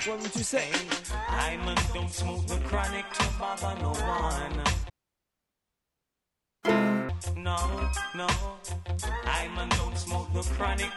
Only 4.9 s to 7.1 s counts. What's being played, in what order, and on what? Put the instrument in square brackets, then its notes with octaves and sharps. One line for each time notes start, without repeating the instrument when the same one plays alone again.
[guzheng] C3 C6 [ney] G#3 [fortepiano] E4 F4 A4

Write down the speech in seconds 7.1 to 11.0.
No, no. I man don't smoke the chronic